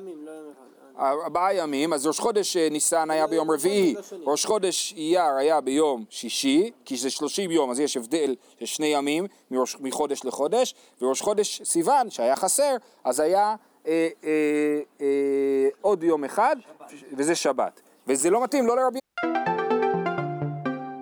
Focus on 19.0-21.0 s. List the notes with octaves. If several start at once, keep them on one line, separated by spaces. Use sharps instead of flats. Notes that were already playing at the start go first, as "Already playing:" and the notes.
F5
B3 E4 E5
G4 G5
F3 A4 A5
G4 G5
B3 A4 A5
G4 G5
F3
F4 F5
D3 F4 F5
D3
C4 G4 G5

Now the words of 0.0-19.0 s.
ימים, לא יום אחד. ארבעה ימים, אז ראש חודש אה, ניסן היה ביום רביעי, ראש חודש אייר היה ביום שישי, כי זה שלושים יום, אז יש הבדל של שני ימים מחודש לחודש, וראש חודש סיוון, שהיה חסר, אז היה אה, אה, אה, עוד יום אחד, וזה שבת. וזה לא מתאים לא לרבי